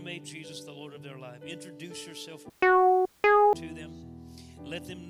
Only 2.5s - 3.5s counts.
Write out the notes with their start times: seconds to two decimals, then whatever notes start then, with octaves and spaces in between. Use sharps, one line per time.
2.62 F#4
3.24 G#4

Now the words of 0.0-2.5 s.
made Jesus the Lord of their life, introduce yourself